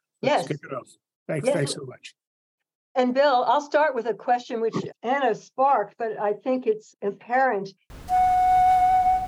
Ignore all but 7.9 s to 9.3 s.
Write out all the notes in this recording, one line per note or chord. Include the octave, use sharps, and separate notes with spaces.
F#5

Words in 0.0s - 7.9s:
Yes. kick it off. Thanks, yes. thanks so much. And Bill, I'll start with a question which Anna sparked, but I think it's apparent